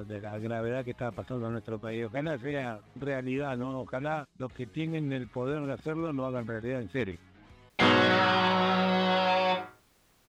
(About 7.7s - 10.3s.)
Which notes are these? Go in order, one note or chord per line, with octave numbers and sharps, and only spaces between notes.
G#2 B2 F#3 C7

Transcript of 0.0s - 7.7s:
De la gravedad que está pasando en nuestro país. Ojalá sea realidad, ¿no? Ojalá los que tienen el poder de hacerlo lo hagan realidad en serio.